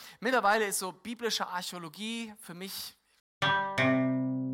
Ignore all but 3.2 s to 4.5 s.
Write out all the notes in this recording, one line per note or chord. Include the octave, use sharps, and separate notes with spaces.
G3
C3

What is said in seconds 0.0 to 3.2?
mittlerweile ist so biblische Archäologie für mich,